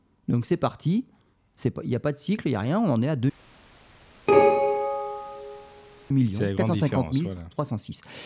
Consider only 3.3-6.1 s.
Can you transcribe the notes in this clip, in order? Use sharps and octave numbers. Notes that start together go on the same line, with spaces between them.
G#4 C#5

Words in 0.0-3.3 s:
Donc c'est parti. Il n'y a pas de cycle, il n'y a rien, on en est à 2